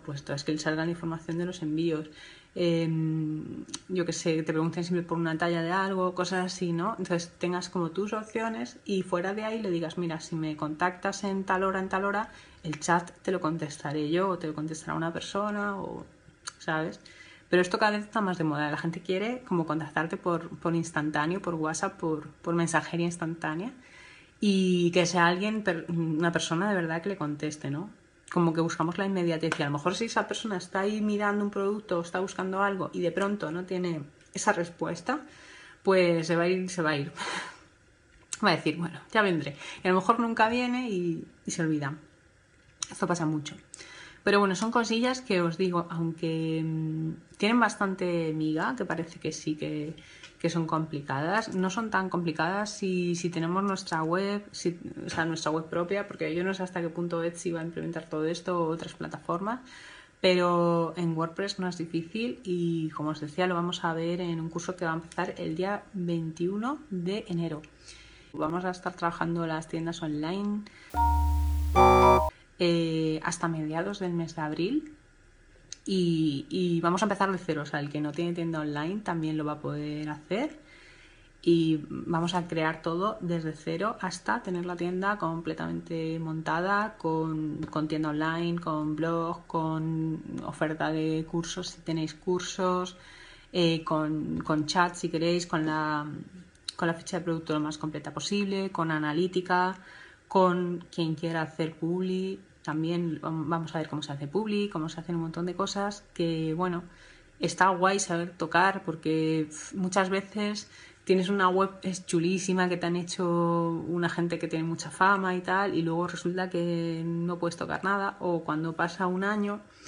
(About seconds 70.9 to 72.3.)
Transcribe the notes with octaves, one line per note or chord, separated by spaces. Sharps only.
D2 A#5
B2 F#3 G5 A5 B5 D6
D#5 A#5 B5